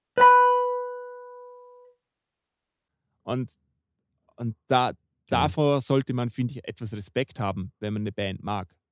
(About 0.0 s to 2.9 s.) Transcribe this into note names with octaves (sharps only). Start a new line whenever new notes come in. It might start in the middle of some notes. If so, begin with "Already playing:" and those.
B4 B5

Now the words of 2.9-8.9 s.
Und, und da, davor sollte man, finde ich, etwas Respekt haben, wenn man eine Band mag.